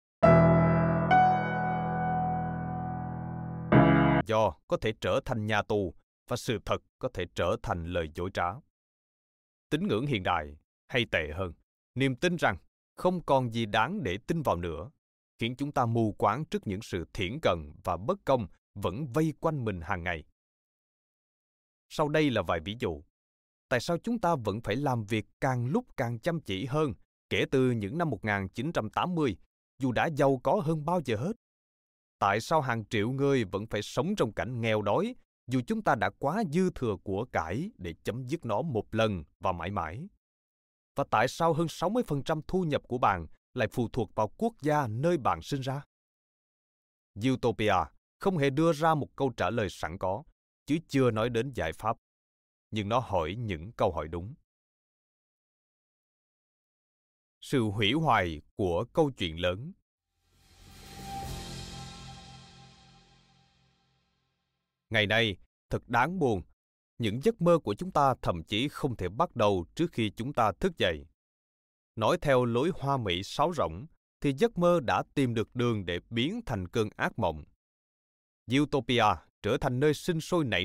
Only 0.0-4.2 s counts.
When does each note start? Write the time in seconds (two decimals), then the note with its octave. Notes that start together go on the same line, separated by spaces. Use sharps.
0.23 E1 E2 B2 E5
1.11 F#5
3.72 C#2 C#3 E3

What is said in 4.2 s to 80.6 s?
do có thể trở thành nhà tù và sự thật có thể trở thành lời dối trá. Tín ngưỡng hiện đại hay tệ hơn niềm tin rằng không còn gì đáng để tin vào nữa khiến chúng ta mù quáng trước những sự thiển cận và bất công vẫn vây quanh mình hàng ngày. Sau đây là vài ví dụ. Tại sao chúng ta vẫn phải làm việc càng lúc càng chăm chỉ hơn kể từ những năm 1980, dù đã giàu có hơn bao giờ hết? Tại sao hàng triệu người vẫn phải sống trong cảnh nghèo đói, dù chúng ta đã quá dư thừa của cải để chấm dứt nó một lần và mãi mãi? Và tại sao hơn 60% thu nhập của bạn lại phụ thuộc vào quốc gia nơi bạn sinh ra? Utopia không hề đưa ra một câu trả lời sẵn có, chứ chưa nói đến giải pháp nhưng nó hỏi những câu hỏi đúng sự hủy hoại của câu chuyện lớn. Ngày nay thật đáng buồn. Những giấc mơ của chúng ta thậm chí không thể bắt đầu trước khi chúng ta thức dậy. Nói theo lối hoa mỹ sáo rỗng thì giấc mơ đã tìm được đường để biến thành cơn ác mộng. Utopia trở thành nơi sinh sôi nảy